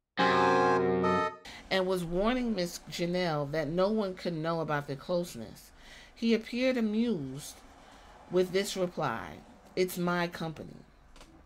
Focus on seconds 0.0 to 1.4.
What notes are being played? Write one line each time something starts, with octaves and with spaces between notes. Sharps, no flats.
F#2 C3 F#4 G4 A#4 C5 G#5
A4 D#5